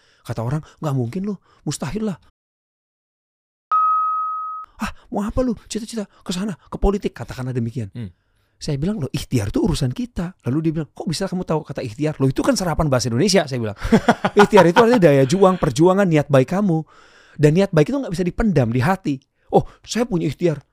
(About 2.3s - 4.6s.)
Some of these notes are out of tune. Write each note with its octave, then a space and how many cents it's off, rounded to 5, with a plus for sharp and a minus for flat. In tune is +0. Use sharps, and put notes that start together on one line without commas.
D#6 +30